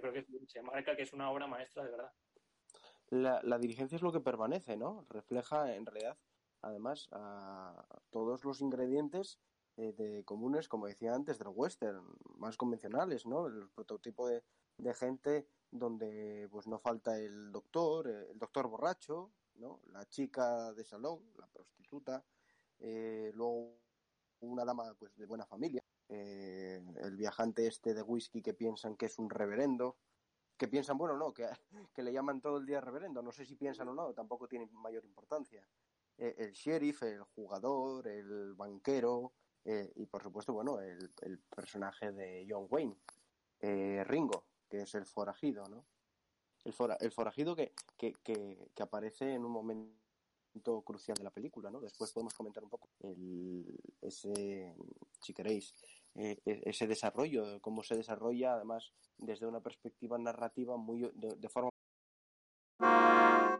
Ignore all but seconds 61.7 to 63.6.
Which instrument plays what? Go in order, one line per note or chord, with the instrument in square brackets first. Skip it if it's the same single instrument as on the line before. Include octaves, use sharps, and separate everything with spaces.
[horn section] G#3 D#4 F4 [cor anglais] A#3 [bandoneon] F#4 C5